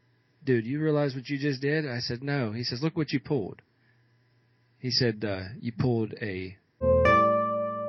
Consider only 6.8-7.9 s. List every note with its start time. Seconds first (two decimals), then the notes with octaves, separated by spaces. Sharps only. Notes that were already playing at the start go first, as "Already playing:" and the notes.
Already playing: E2 B2 A3 C5
7.05 A2 G3 D5